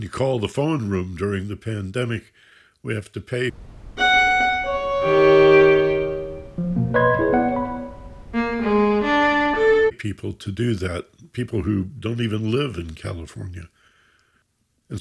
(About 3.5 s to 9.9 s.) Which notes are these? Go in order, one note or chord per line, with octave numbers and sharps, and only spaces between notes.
F#5
C#5
D#3 G4
F3
B2 A#3
B4 C#5 D#5 B5 C6 G#6
E4 G#4 C#5
B3 D5 F#5
C#5 B5
A#3
G#3
D4
A4